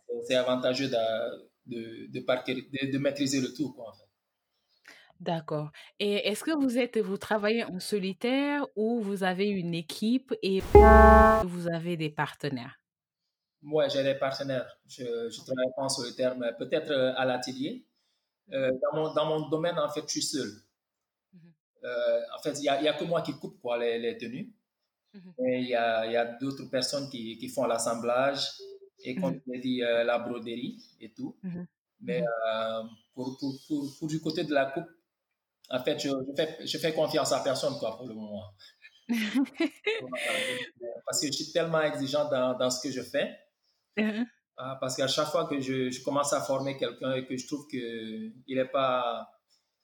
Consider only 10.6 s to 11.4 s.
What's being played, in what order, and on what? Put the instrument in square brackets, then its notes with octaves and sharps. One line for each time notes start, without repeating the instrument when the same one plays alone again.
[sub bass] C2 [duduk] A3 [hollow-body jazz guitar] G#4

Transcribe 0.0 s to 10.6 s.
c'est- avantageux de, de, maîtriser le tout. Quoi, en fait. D'accord. Et est-ce que vous êtes, vous travaillez en solitaire ou vous avez une équipe et